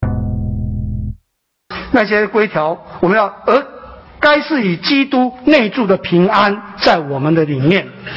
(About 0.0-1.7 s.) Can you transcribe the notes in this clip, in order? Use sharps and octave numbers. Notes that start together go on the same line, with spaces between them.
D#1 G#2 B2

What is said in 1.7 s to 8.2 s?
那些规条，我们要而该是以基督内住的平安在我们的里面。